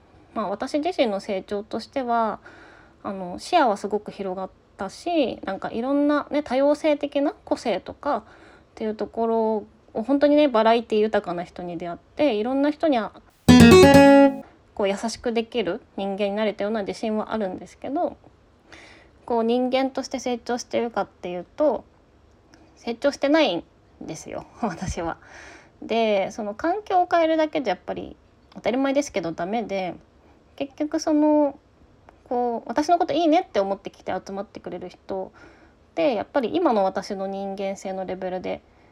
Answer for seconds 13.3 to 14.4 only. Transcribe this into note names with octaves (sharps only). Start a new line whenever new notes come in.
B3
A#3
F#4
C#4
C#4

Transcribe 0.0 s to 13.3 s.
まあ、私自身の成長としてはあの視野はすごく広がったしなんかいろんな、ね、多様性的な個性とかっていうところを本当にねバラエティ豊かな人に出会っていろんな人に